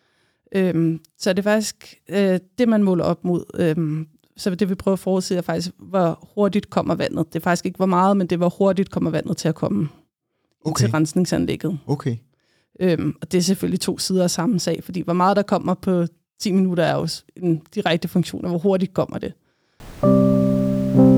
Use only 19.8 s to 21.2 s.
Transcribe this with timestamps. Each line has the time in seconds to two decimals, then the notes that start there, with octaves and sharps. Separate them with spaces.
20.03 C3 G3 C4 D5
20.94 C3 G3 C4